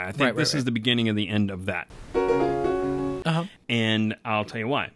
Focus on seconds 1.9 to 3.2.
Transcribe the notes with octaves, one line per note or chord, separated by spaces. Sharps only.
C#4 F#4 A#4
C#3 A#4
F4 G#4
C#4
C#4 F#4
C#3
C#4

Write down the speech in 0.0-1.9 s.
I think Right, right, this is the beginning of the end of that.